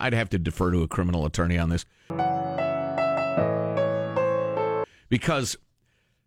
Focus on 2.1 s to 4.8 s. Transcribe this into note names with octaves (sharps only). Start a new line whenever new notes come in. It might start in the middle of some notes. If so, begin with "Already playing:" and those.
Already playing: F#2 C#3 E3
F#5
E5
E5
E5
A2 E3 D#5
C#5
C5
A4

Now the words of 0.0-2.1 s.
I'd have to defer to a criminal attorney on this